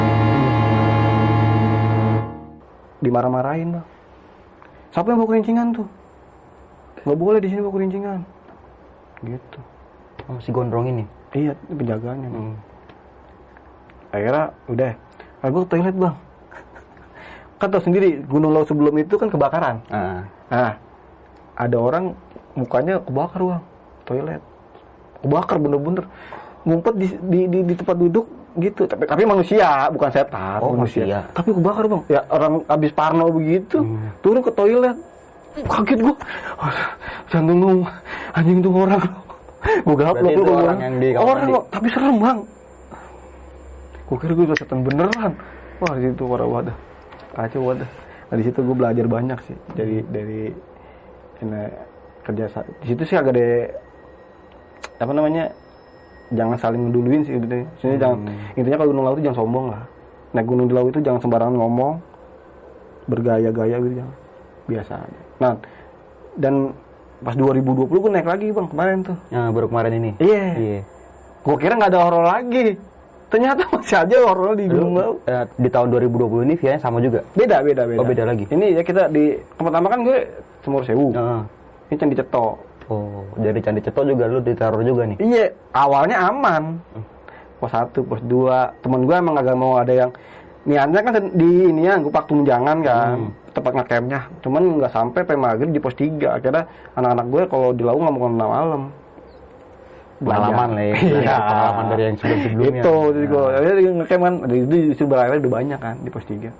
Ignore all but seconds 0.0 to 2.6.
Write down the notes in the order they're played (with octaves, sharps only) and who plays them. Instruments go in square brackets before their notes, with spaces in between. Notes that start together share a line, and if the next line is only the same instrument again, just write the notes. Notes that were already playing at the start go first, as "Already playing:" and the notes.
Already playing: [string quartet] D#2 D#3 A#3 C#4 F4 [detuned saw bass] A2
[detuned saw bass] C#3
C3
A#2
A2